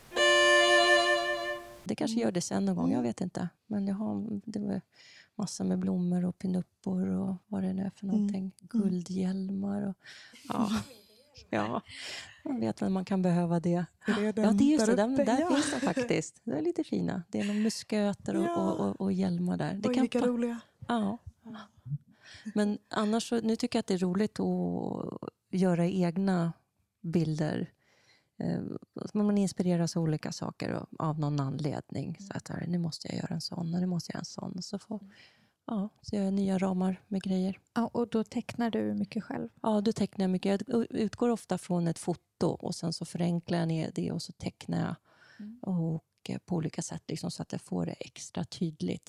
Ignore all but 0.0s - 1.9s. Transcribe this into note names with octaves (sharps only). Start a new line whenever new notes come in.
F4 D5